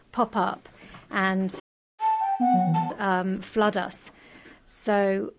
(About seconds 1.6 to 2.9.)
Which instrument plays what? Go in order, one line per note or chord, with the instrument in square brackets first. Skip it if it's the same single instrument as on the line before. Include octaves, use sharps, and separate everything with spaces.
[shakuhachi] A5
G5
[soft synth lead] B3 [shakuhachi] F#5
[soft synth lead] F#3
E3
[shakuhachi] A5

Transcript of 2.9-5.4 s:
um, flood us. So